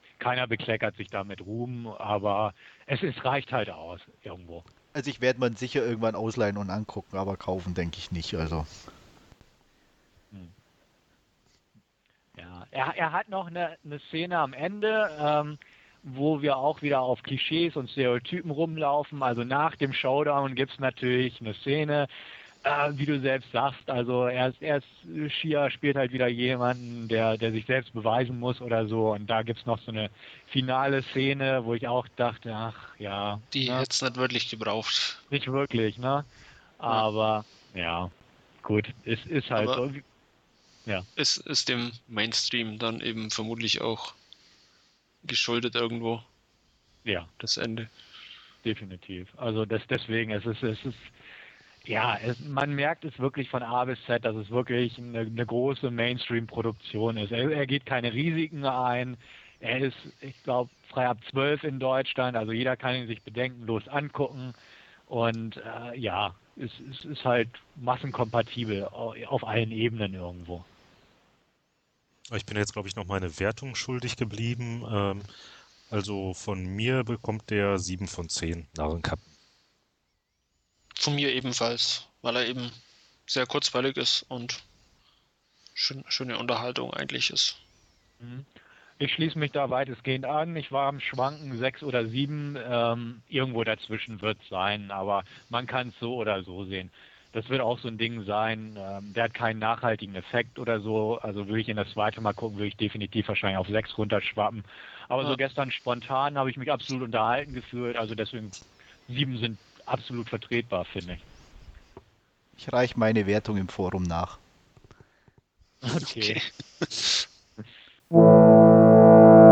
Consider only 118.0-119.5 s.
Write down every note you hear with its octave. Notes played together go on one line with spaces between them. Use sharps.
A2 E3